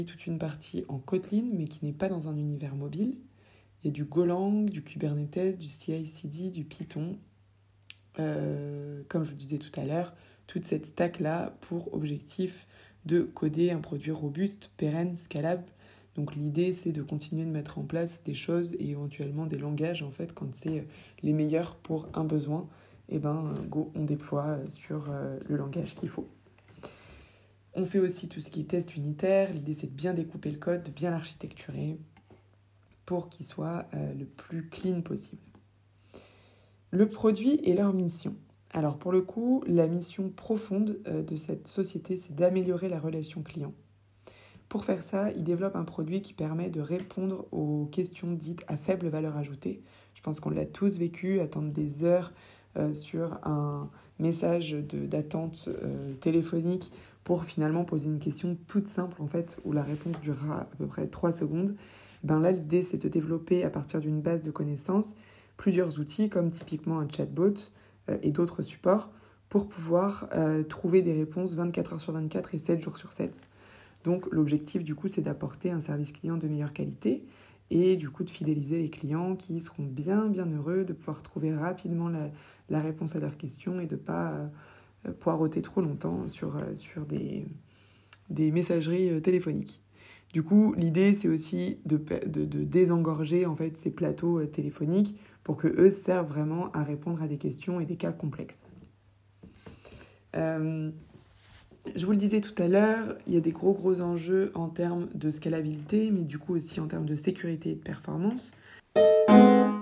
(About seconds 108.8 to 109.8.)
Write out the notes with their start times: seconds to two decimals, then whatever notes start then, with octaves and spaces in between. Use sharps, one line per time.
108.96 A4 D#5
109.28 G#3 B3 C4 D#4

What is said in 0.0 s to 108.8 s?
toute une partie en Kotlin, mais qui n'est pas dans un univers mobile. Il y a du Golang, du Kubernetes, du CI/CD, du Python. Euh, comme je vous disais tout à l'heure, toute cette stack-là pour objectif de coder un produit robuste, pérenne, scalable. Donc l'idée, c'est de continuer de mettre en place des choses et éventuellement des langages, en fait, quand c'est les meilleurs pour un besoin. Et eh ben, go, on déploie sur euh, le langage qu'il faut. On fait aussi tout ce qui est test unitaire. L'idée, c'est de bien découper le code, de bien l'architecturer pour qu'il soit euh, le plus clean possible. Le produit et leur mission. Alors pour le coup, la mission profonde euh, de cette société, c'est d'améliorer la relation client. Pour faire ça, ils développent un produit qui permet de répondre aux questions dites à faible valeur ajoutée. Je pense qu'on l'a tous vécu, attendre des heures euh, sur un message d'attente téléphonique pour finalement poser une question toute simple en fait où la réponse durera à peu près 3 secondes. Ben là l'idée c'est de développer à partir d'une base de connaissances plusieurs outils comme typiquement un chatbot euh, et d'autres supports pour pouvoir euh, trouver des réponses 24 heures sur 24 et 7 jours sur 7. Donc l'objectif du coup c'est d'apporter un service client de meilleure qualité et du coup de fidéliser les clients qui seront bien bien heureux de pouvoir trouver rapidement la, réponse à leurs questions et de pas euh, poireauter trop longtemps sur, euh, des, messageries euh, téléphoniques. Du coup, l'idée, c'est aussi de, désengorger en fait, ces plateaux euh, téléphoniques pour que eux servent vraiment à répondre à des questions et des cas complexes. je vous le disais tout à l'heure, il y a des gros enjeux en termes de scalabilité, mais du coup aussi en termes de sécurité et de performance.